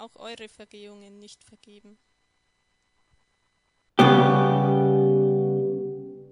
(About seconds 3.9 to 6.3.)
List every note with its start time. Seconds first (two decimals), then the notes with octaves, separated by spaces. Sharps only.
3.99 C#3 G3 B3 G4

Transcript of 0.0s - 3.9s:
auch eure Vergehungen nicht vergeben.